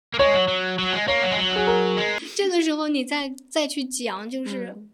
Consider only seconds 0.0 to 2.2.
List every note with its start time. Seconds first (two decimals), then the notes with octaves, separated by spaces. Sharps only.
0.14 A#3
0.19 G#3 C#5
0.34 F#3
0.48 F#3
0.79 F#3
0.93 G#3
1.08 A#3 C#5
1.23 F#3
1.31 G#3
1.38 F#3
1.56 G#4
1.67 A#4
1.97 G#3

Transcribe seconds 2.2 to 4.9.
这个时候你再再去讲，就是。